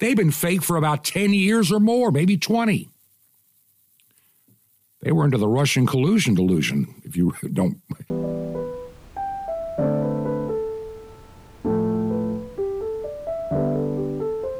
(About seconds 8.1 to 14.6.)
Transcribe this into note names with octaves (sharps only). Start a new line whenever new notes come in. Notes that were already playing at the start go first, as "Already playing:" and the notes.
Already playing: E3 G3 B3
D5
B4
G5
E5
D3 A3 C4 D5
B4
B4
A4
A2 F3 A3 A4
B4
G4
A4
D5
E5
D3 G3 B3 E5
A4
G4
A4
C5